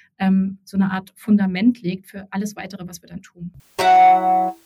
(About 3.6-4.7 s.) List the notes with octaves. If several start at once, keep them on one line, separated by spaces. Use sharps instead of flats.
F#3 E4 F#5